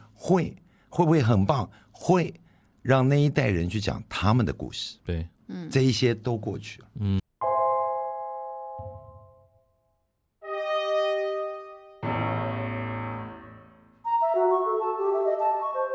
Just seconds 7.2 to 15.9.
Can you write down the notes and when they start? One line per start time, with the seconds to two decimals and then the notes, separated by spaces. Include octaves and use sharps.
7.41 C5 E5 G#5 C6
10.44 G4 D#5
12.03 A1 E2 A2
14.05 A#5
14.22 E5
14.35 F#4
14.51 C#6
14.65 A4
14.80 A5
14.98 G4
15.13 E5
15.26 D#5
15.40 A5
15.61 C#6
15.74 C5